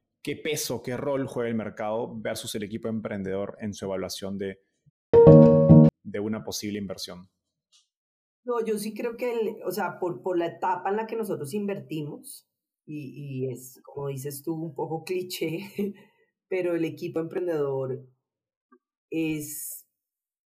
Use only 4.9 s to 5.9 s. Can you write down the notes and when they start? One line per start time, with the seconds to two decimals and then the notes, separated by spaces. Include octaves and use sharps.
5.13 A#4
5.26 D#3 A#3 C#5
5.69 D#3 A#3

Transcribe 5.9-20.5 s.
una posible inversión? No, yo sí creo que, o sea, por, la etapa en la que nosotros invertimos, y es, como dices tú, un poco cliché, pero el equipo emprendedor es